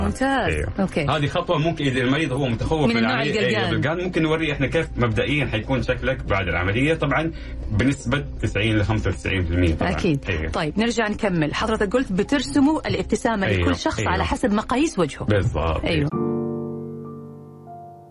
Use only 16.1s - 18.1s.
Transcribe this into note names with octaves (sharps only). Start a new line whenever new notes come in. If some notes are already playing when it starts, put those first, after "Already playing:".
G2 D3 F3 A#3 D6
D6
F5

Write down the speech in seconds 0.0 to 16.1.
ممتاز. أيوة. okay. هذه خطوة ممكن إذا المريض هو متخوف من النوع العملية، القلقان. ممكن نوريه إحنا كيف مبدئيا حيكون شكلك بعد العملية طبعا بنسبة 90 ل 95% طبعا أكيد أيوه. طيب نرجع نكمل حضرتك قلت بترسموا الابتسامة أيوه. لكل شخص أيوه. على حسب مقاييس وجهه بالضبط أيوه.